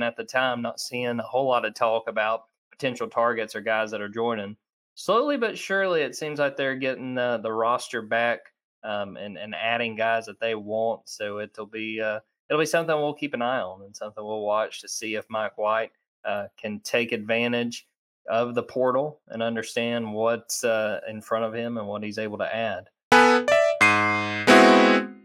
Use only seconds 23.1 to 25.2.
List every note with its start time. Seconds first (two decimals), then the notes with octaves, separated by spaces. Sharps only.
23.12 B3 A4 B4 G#5
23.48 D5 E5
23.81 G#2 C7 D#7
24.47 G#3 B3 C4 E4 F#4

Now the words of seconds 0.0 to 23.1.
at the time not seeing a whole lot of talk about potential targets or guys that are joining. Slowly but surely, it seems like they're getting uh, the roster back um, and and adding guys that they want. So it'll be uh, it'll be something we'll keep an eye on and something we'll watch to see if Mike White can take advantage of the portal and understand what's uh, in front of him and what he's able to add.